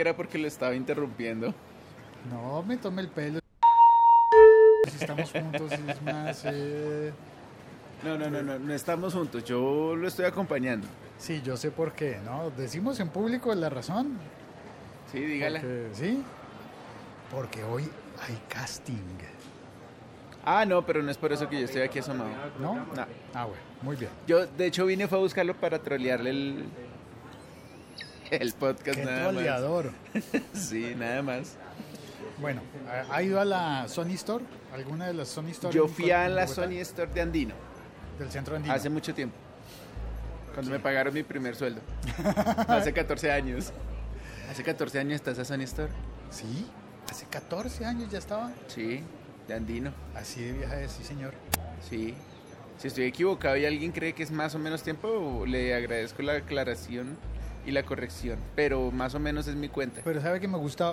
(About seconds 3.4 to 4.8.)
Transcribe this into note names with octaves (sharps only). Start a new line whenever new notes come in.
A#5
A4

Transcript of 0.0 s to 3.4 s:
era porque lo estaba interrumpiendo. No me tome el pelo